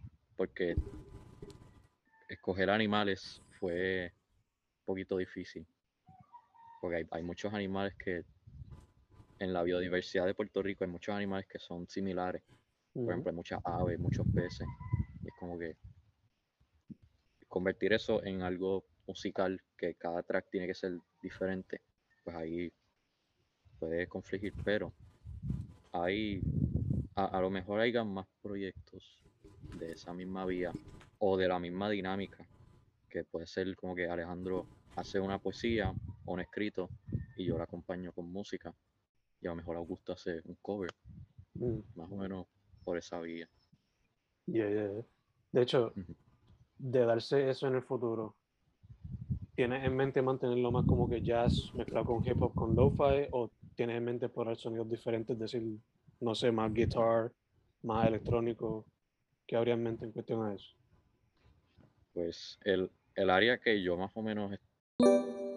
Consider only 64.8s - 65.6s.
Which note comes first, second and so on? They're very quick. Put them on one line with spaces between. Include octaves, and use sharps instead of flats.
B3 D5 G4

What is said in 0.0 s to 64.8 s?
porque escoger animales fue un poquito difícil, porque hay, hay muchos animales que en la biodiversidad de Puerto Rico hay muchos animales que son similares. Por mm, ejemplo, hay muchas aves, muchos peces. Y es como que convertir eso en algo musical, que cada track tiene que ser diferente, pues ahí puede confligir, pero hay, a, a lo mejor hayan más proyectos de esa misma vía o de la misma dinámica, que puede ser como que Alejandro hace una poesía o un escrito y yo la acompaño con música y a lo mejor Augusto hace un cover, mm. más o menos por esa vía. Yeah, yeah. De hecho, de darse eso en el futuro, ¿tienes en mente mantenerlo más como que jazz mezclado con hip hop con lo-fi o tienes en mente explorar sonidos diferentes, es decir, no sé, más guitar, más electrónico? ¿Qué habría en mente en cuestión a eso? Pues el, el área que yo más o menos,